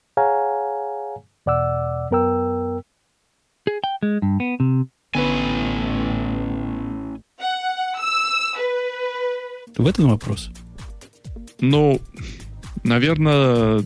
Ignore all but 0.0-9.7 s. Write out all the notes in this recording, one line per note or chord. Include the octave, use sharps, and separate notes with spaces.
G#4 C#5 F5 F#5 G#5 A#5
E2 B2 D5 F#5 D6 E6
F#2 B3 A#4 G5 E6
G#4
G5
G#3
G2
B3
C3
A1 D3 B3 C#4 E4 B4 G#5
F#5
E6
B4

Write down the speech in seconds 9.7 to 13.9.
В этом вопрос? Ну, наверное,